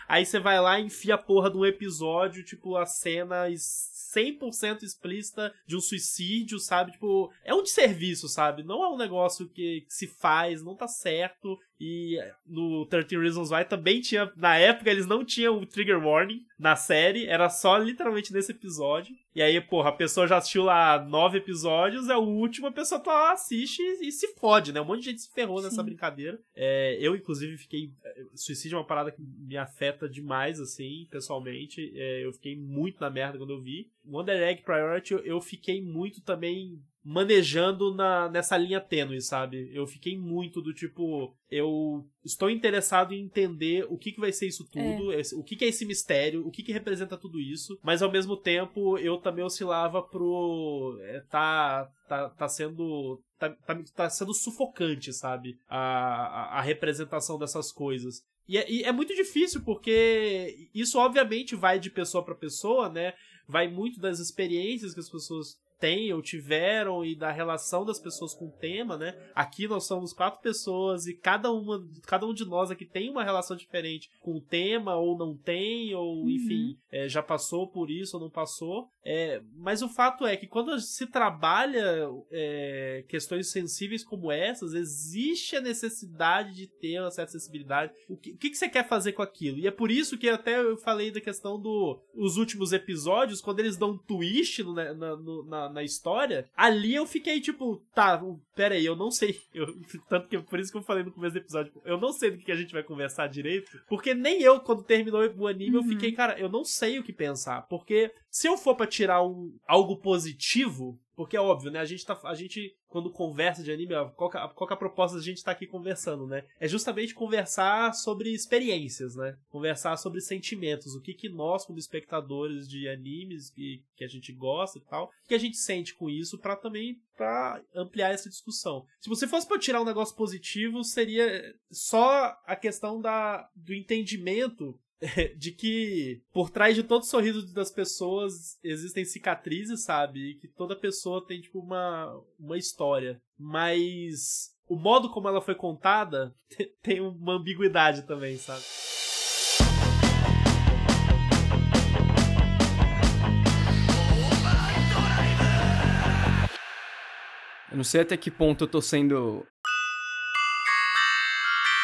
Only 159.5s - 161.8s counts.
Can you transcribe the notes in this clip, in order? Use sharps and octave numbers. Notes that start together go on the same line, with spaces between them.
D#6 F#6 E7
D6 C7 E7 F#7
C#6 D6 G#6 A#6 C7 C#7
D6 E6 G6 A6 A#6 F#7
F6
F#6 G6 A6 B6 D7 G7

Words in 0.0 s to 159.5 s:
Aí você vai lá e enfia a porra de um episódio, tipo, a cena es- 100% explícita de um suicídio, sabe? Tipo, é um desserviço, sabe? Não é um negócio que, que se faz, não tá certo. E no 13 Reasons Why também tinha. Na época eles não tinham o trigger warning na série, era só literalmente nesse episódio. E aí, porra, a pessoa já assistiu lá nove episódios, é o último, a pessoa tá, assiste e, e se fode, né? Um monte de gente se ferrou Sim. nessa brincadeira. É, eu, inclusive, fiquei. É, suicídio é uma parada que me afeta demais, assim, pessoalmente. É, eu fiquei muito na merda quando eu vi. Wonder Egg Priority, eu fiquei muito também manejando na, nessa linha tênue, sabe? Eu fiquei muito do tipo, eu estou interessado em entender o que, que vai ser isso tudo, é. o que, que é esse mistério, o que, que representa tudo isso, mas ao mesmo tempo eu também oscilava pro. É, tá, tá, tá sendo. Tá, tá, tá sendo sufocante, sabe? A, a, a representação dessas coisas. E é, e é, muito difícil, porque isso obviamente vai de pessoa para pessoa, né? Vai muito das experiências que as pessoas têm ou tiveram e da relação das pessoas com o tema, né? Aqui nós somos quatro pessoas e cada uma, cada um de nós aqui tem uma relação diferente com o tema ou não tem ou uhum. enfim é, já passou por isso ou não passou. É, mas o fato é que quando se trabalha é, questões sensíveis como essas, existe a necessidade de ter uma certa sensibilidade. O que, o que, você quer fazer com aquilo? E é por isso que até eu falei da questão dos do, últimos episódios, quando eles dão um twist no, na, no, na, na, história, ali eu fiquei tipo, tá, pera aí, eu não sei. Eu, tanto que por isso que eu falei no começo do episódio, eu não sei do que a gente vai conversar direito, porque nem eu, quando terminou o anime, uhum. eu fiquei, cara, eu não sei o que pensar. Porque se eu for pra tirar um, algo positivo, porque é óbvio, né? A gente tá. A gente, quando conversa de anime, qual que, qual que é a proposta da gente estar tá aqui conversando, né? É justamente conversar sobre experiências, né? Conversar sobre sentimentos. O que que nós, como espectadores de animes que, que a gente gosta e tal, que a gente sente com isso para também para ampliar essa discussão. Se você fosse para tirar um negócio positivo, seria só a questão da, do entendimento de que por trás de todo sorriso das pessoas existem cicatrizes, sabe? E que toda pessoa tem, tipo, uma, uma história. Mas o modo como ela foi contada tem uma ambiguidade também, sabe? Eu não sei até que ponto eu tô sendo.